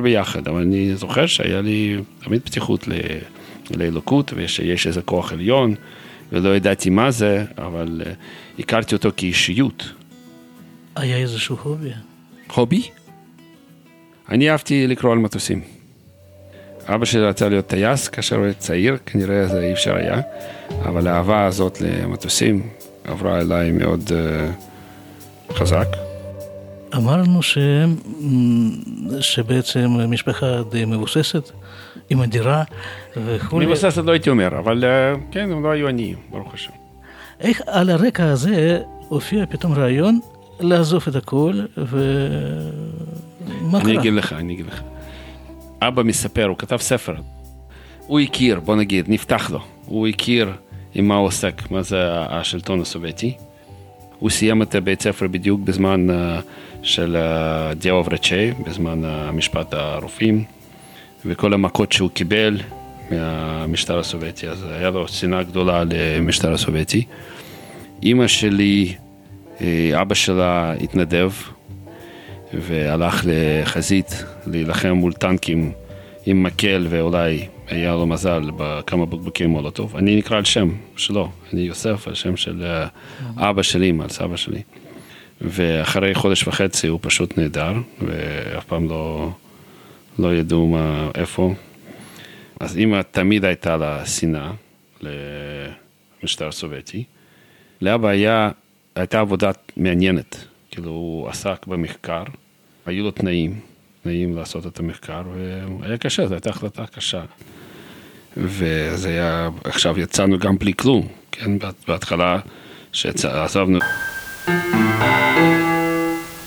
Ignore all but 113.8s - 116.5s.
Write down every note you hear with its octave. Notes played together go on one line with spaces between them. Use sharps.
G6
F3
A2
C2
E3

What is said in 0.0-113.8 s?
ביחד, אבל אני זוכר שהיה לי תמיד פתיחות לאלוקות, ושיש איזה כוח עליון, ולא ידעתי מה זה, אבל אה, הכרתי אותו כאישיות. היה איזשהו הובי? הובי? אני אהבתי לקרוא על מטוסים. אבא שלי רצה להיות טייס כאשר הוא היה צעיר, כנראה זה אי אפשר היה, אבל האהבה הזאת למטוסים עברה אליי מאוד uh, חזק. אמרנו ש... שבעצם משפחה די מבוססת, עם הדירה וכולי. מבוססת לא הייתי אומר, אבל uh, כן, הם לא היו עניים, ברוך השם. איך על הרקע הזה הופיע פתאום רעיון לעזוב את הכל, ומה קרה? אני אגיד לך, אני אגיד לך. אבא מספר, הוא כתב ספר. הוא הכיר, בוא נגיד, נפתח לו. הוא הכיר עם מה הוא עוסק, מה זה השלטון הסובייטי. הוא סיים את הבית ספר בדיוק בזמן uh, של דיאו ורצ'י, בזמן uh, משפט הרופאים, וכל המכות שהוא קיבל מהמשטר הסובייטי, אז היה לו שנאה גדולה למשטר הסובייטי. אימא שלי אה, אבא שלה התנדב והלך לחזית להילחם מול טנקים עם מקל ואולי היה לו מזל בכמה בקבוקי מולוטוב. אני נקרא על שם שלו, אני יוסף על שם של אה, אבא של אימא, על סבא שלי. ואחרי חודש וחצי הוא פשוט נהדר, ואף פעם לא, לא ידעו מה, איפה. אז אימא תמיד הייתה לה שנאה המשטר הסובייטי. לאבא היה, הייתה עבודה מעניינת, כאילו הוא עסק במחקר, היו לו תנאים, תנאים לעשות את המחקר, והיה קשה, זו הייתה החלטה קשה. וזה היה, עכשיו יצאנו גם בלי כלום, כן, בהתחלה, כשעזבנו